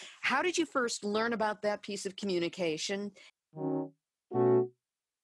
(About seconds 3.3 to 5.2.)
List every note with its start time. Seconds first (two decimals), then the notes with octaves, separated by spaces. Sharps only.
3.55 D#3 F#3 C#4
4.32 B2 A3 C#4 F#4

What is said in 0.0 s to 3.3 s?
How did you first learn about that piece of communication,